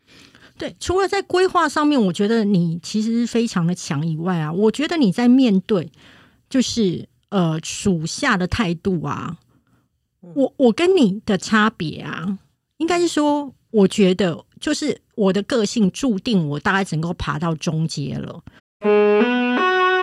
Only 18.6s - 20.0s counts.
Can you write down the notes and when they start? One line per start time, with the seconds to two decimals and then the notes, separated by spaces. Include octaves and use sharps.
18.84 G#3
19.20 B3
19.57 F#4